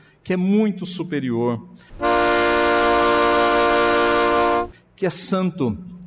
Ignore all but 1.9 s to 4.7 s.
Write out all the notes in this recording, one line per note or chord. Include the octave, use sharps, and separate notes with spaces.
A#3 D4 F4